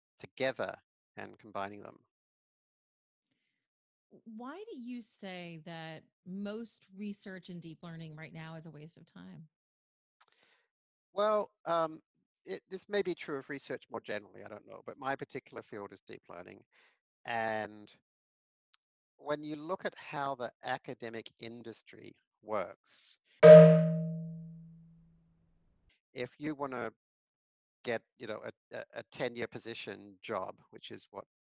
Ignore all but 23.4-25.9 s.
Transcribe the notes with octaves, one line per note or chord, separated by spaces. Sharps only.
E3 A#4 D#5